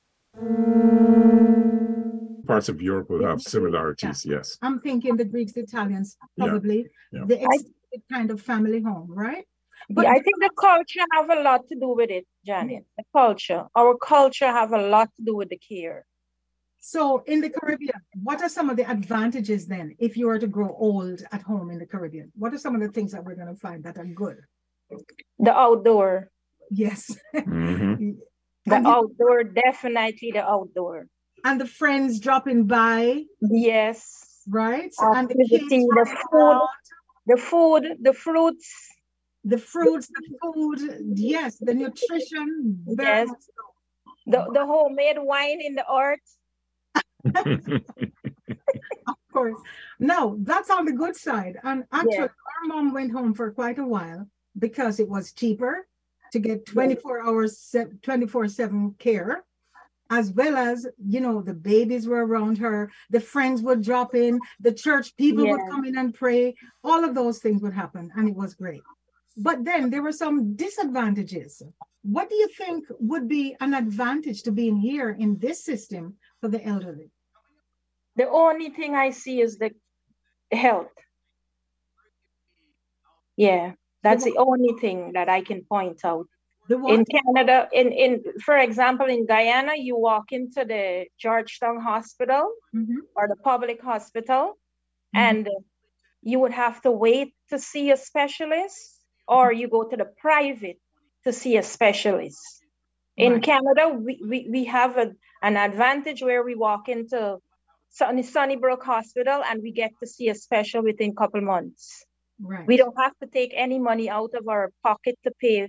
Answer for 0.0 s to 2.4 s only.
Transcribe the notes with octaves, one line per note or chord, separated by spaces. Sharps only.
A3 A#3